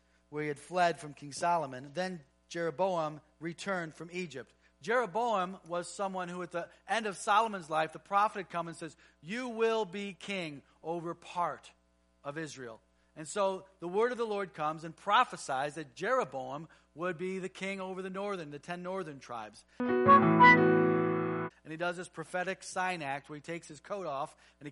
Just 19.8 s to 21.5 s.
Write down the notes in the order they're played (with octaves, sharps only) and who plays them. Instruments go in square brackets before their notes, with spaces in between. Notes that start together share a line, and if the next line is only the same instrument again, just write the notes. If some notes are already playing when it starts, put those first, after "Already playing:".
Already playing: [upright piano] B3
F#4
[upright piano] A2 [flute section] C#5 C#6
[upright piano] E3
[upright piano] B3 [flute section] B4 B5
[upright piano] F#4